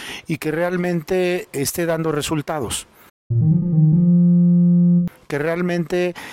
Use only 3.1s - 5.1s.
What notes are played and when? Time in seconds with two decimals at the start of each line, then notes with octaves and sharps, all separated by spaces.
3.30 A#2
3.41 D#3
3.51 F3
3.62 F3
3.72 D#3
3.92 F3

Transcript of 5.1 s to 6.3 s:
que realmente